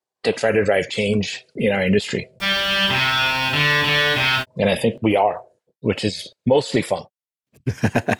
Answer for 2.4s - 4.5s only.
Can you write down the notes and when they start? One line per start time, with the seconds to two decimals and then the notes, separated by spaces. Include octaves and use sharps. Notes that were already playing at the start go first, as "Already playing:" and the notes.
Already playing: G3
2.90 C3
3.53 D3
3.84 D3
4.16 C3